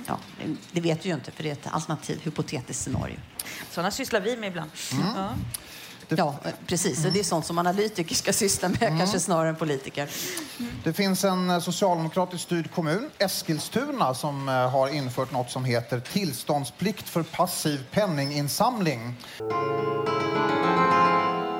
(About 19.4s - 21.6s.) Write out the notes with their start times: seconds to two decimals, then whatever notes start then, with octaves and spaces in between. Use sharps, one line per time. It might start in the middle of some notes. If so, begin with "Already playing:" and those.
Already playing: A2
19.50 C#3 F4
19.78 G#3
20.06 G#3 E4
20.20 E4
20.34 G#3 D4
20.49 C#4
20.63 F3 C4
20.77 C4
20.90 G#3 F4
21.05 E4
21.19 B3